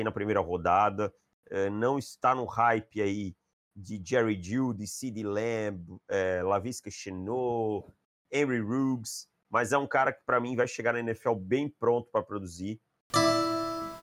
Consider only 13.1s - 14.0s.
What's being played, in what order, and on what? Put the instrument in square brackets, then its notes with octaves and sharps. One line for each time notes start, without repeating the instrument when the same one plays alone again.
[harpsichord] E4 D5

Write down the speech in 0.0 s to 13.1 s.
na primeira rodada, é, não está no hype aí de Jerry Judy, Sid Lamb, é, Lavisca Chenot, Henry Ruggs mas é um cara que para mim vai chegar na NFL bem pronto para produzir.